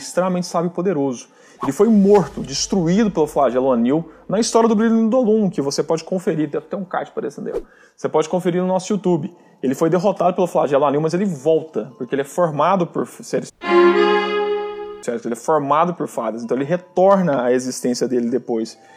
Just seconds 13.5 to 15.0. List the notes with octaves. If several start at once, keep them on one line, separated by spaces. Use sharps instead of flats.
G3 C#4 F4
G#4